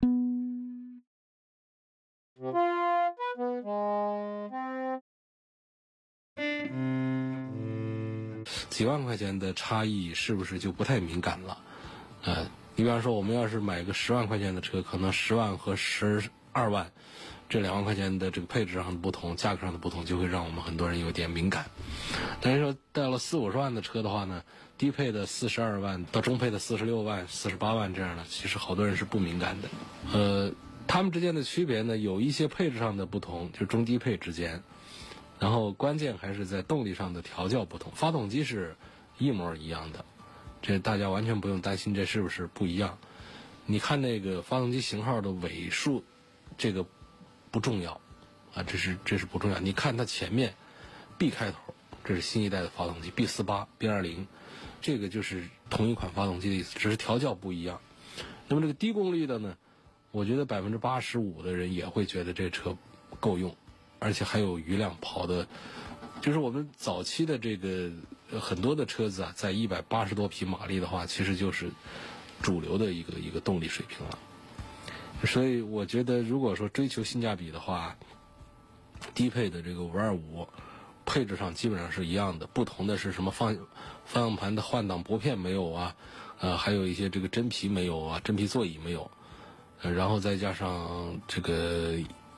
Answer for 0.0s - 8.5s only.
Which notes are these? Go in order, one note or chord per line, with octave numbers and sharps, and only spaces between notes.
B3
C3
F4
B4
B3
G#3
C4
D4
C3
A2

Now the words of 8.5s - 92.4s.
几万块钱的差异，是不是就不太敏感了？呃，你比方说我们要是买个十万块钱的车，可能十万和十二万。这两万块钱的这个配置上的不同，价格上的不同，就会让我们很多人有点敏感。但是说到了四五十万的车的话呢，低配的四十二万到中配的四十六万、四十八万这样的，其实好多人是不敏感的。呃，它们之间的区别呢，有一些配置上的不同，就中低配之间。然后关键还是在动力上的调教不同，发动机是一模一样的，这大家完全不用担心这是不是不一样。你看那个发动机型号的尾数，这个。不重要，啊，这是这是不重要。你看它前面，B 开头，这是新一代的发动机，B 四八、B 二零，这个就是同一款发动机的意思，只是调教不一样。那么这个低功率的呢，我觉得百分之八十五的人也会觉得这车够用，而且还有余量跑的。就是我们早期的这个很多的车子啊，在一百八十多匹马力的话，其实就是主流的一个一个动力水平了。所以我觉得，如果说追求性价比的话，低配的这个五二五配置上基本上是一样的，不同的是什么方方向盘的换挡拨片没有啊？呃，还有一些这个真皮没有啊，真皮座椅没有，呃，然后再加上这个